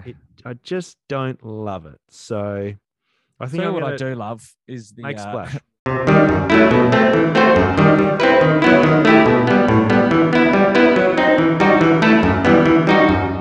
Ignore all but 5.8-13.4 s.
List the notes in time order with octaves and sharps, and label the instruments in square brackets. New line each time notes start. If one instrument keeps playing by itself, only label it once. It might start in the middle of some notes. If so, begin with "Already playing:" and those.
[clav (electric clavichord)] C3
D#3 G3
F#2
F#3 A3 E4
B2
A3 C4
E3
A3 C4 F#4 C5
F#2
D#3 G3
G3
C4 E4 B4
D#3
F#3 B3 E4
D#3
A3 E4 G4
B2
G3 B3
A2
G3 B3
E3
B3 E4
G3
B3 E4 B4
F#3
C4 D#4
E3
G3 D#4 F#4
E3
A3 E4 A4
F#2
E3 G3 B3
E3
G3 D#4 F#4
F#2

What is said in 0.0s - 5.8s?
it, I just don't love it. So I think So what I do love is the uh,